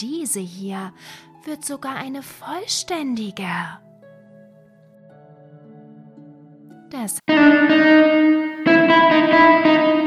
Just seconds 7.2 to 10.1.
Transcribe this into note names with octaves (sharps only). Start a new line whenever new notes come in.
D#4
D4
D#4
E4
E4
D#4
E4
D#4